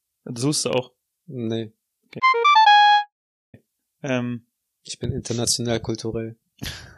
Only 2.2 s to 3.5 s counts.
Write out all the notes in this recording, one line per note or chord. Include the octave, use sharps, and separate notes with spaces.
C6
A#4
D6
A5
G#5